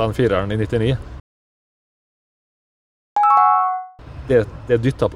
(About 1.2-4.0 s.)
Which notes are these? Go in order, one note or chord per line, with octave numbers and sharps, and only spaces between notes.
G#5
E6
C#6
F#5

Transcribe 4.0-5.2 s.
Det, det dytta